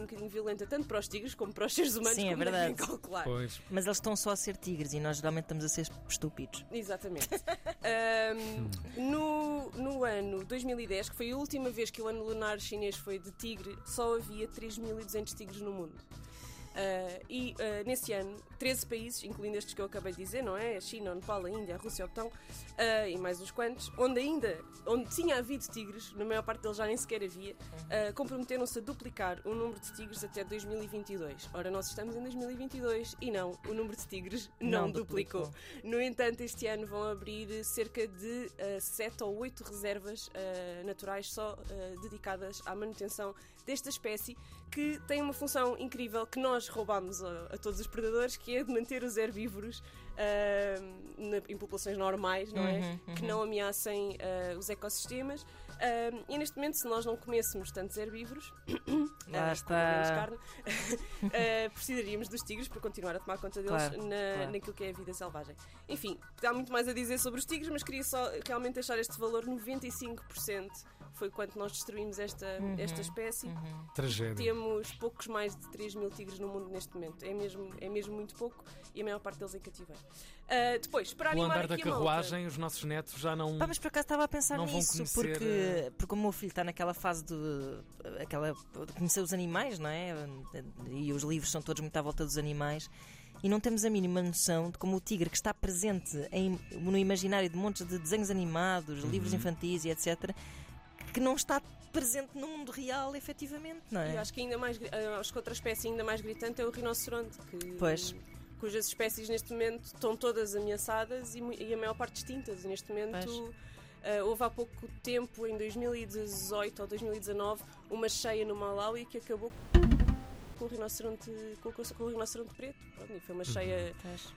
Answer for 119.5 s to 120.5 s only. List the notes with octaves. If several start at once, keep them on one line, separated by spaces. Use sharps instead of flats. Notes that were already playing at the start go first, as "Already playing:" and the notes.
F4
A#3
C#4
B3
C4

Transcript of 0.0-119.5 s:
um bocadinho violenta, tanto para os tigres como para os seres humanos, Sim, é verdade. calcular. Pois. Mas eles estão só a ser tigres e nós geralmente estamos a ser estúpidos. Exatamente. Ahm, no, no ano 2010, que foi a última vez que o ano lunar chinês foi de tigre, só havia 3.200 tigres no mundo. Ah, e ah, nesse ano, 13 países, incluindo estes que eu acabei de dizer, não é? A China, o Nepal, a Índia, a Rússia, o Butão ah, e mais uns quantos, onde ainda, onde tinha havido tigres, na maior parte deles já nem sequer havia, ah, comprometeram-se a duplicar o número de tigres até 2022. Ora, nós estamos em 2022 e não, o número de tigres não, Não duplicou. duplicou. No entanto, este ano vão abrir cerca de 7 ou 8 reservas naturais só dedicadas à manutenção desta espécie, que tem uma função incrível que nós roubamos a, a todos os predadores, que é de manter os herbívoros ah, na- em populações normais, não é? Uhum, Que não ameacem ah, os ecossistemas. Ah, e neste momento, se nós não comêssemos tantos herbívoros, Lá está. precisaríamos dos tigres para continuar a tomar conta deles Claro, na, claro. naquilo que é a vida selvagem. Enfim, há muito mais a dizer sobre os tigres, mas queria só realmente deixar este valor: 95% foi quanto nós destruímos esta, Uhum, esta espécie. Tragédia. Temos poucos mais de 3 mil tigres no mundo neste momento. É mesmo, é mesmo muito pouco e a maior parte deles em cativeiro. Ah, depois, para O animar andar da carruagem, os nossos netos já não. Pá, mas por acaso estava a pensar Não vão nisso, conhecer, porque, eh, porque o meu filho está naquela fase de, aquela, de conhecer os animais, não é? E os livros são todos muito à volta dos animais. E não temos a mínima noção de como o tigre, que está presente em- no imaginário de montes de desenhos animados, livros Uhum. infantis e etc., que não está presente no mundo real, efetivamente, não é? acho que ainda mais, acho que outra espécie ainda mais gritante é o rinoceronte, que, Pois. cujas espécies neste momento estão todas ameaçadas e, e a maior parte extintas. E neste momento ah, houve há pouco tempo, em 2018 ou 2019, uma cheia no Malawi que acabou